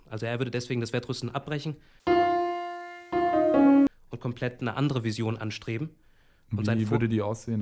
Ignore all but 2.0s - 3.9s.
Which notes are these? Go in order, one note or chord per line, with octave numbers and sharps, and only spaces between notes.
F4
F4
D#4
C#4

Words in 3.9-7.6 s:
und komplett eine andere Vision anstreben. Und Wie würde die aussehen?